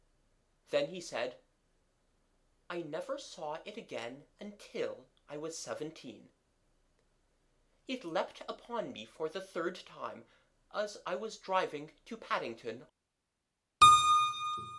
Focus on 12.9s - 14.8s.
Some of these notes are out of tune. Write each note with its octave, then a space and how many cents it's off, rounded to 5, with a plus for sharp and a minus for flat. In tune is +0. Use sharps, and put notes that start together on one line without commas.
D#6 -30